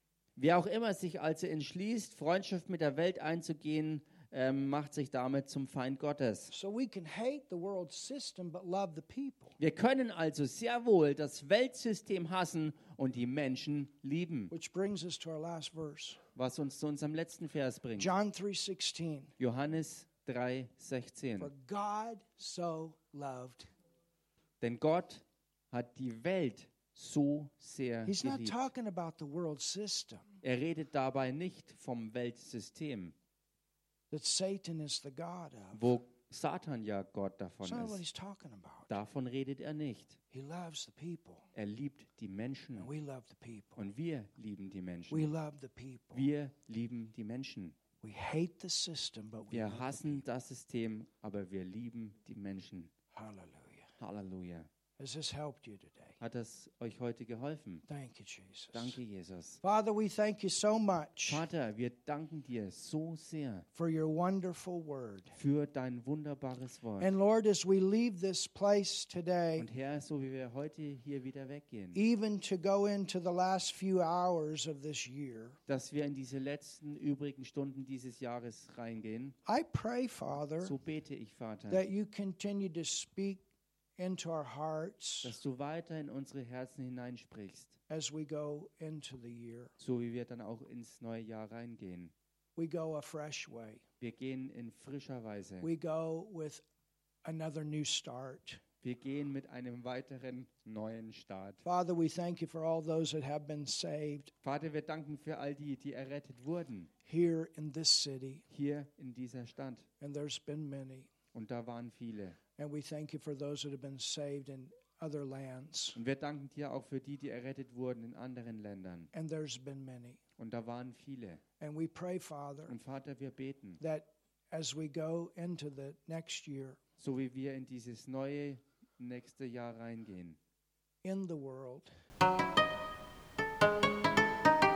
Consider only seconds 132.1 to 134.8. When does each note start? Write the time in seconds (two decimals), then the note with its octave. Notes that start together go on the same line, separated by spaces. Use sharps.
132.21 F#3
132.39 E4
132.57 D#5
133.38 A4
133.61 G#3
133.83 C#5
134.04 E4
134.17 A4
134.45 D#4
134.62 G4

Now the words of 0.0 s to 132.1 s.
Wer auch immer sich also entschließt, Freundschaft mit der Welt einzugehen, ähm, macht sich damit zum Feind Gottes. Wir können also sehr wohl das Weltsystem hassen und die Menschen lieben, Which brings us to our last verse. was uns zu unserem letzten Vers bringt. John 3:16. Johannes For 3,16. God so loved. Denn Gott hat die Welt so sehr He's not geliebt. talking about the world system. Er redet dabei nicht vom Weltsystem, wo Satan ja Gott davon That's not what ist. he's talking about. Davon redet er nicht. He loves the people. Er liebt die Menschen And we love the people. und wir lieben die Menschen. We love the people. Wir lieben die Menschen. We hate the system, but we Wir hassen das System, aber wir lieben die Menschen. Hallelujah. Halleluja. Has this helped you today? Hat das euch heute geholfen? Thank you, Jesus. Danke, Jesus. Father, we thank you so much Vater, wir danken dir so sehr for your wonderful word. für dein wunderbares Wort. And Lord, as we leave this place today, Und Herr, so wie wir heute hier wieder weggehen, even to go into the last few hours of this year, dass wir in diese letzten übrigen Stunden dieses Jahres reingehen, I pray, Father, so bete ich, Vater, that you continue to speak into our hearts dass du weiter in unsere Herzen hineinsprichst, as we go into the year. so wie wir dann auch ins neue Jahr reingehen. We go a fresh way. Wir gehen in frischer Weise. We go with another new start. Wir gehen mit einem weiteren neuen Start. Father, we thank you for all those that have been saved Vater, wir danken für all die, die errettet wurden, here in this city, hier in dieser Stadt. and there's been many. Und da waren viele. And we thank you for those that have been saved in other lands, Und wir danken dir auch für die, die errettet wurden in anderen Ländern. and there's been many. Und da waren viele. And we pray, Father, Und Vater, wir beten, that as we go into the next year, so wie wir in dieses neue nächste Jahr reingehen, in the world,